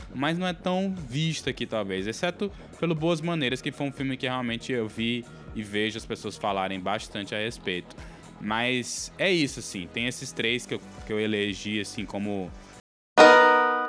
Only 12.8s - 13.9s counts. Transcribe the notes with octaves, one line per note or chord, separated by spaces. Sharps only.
B3 D#4 A#4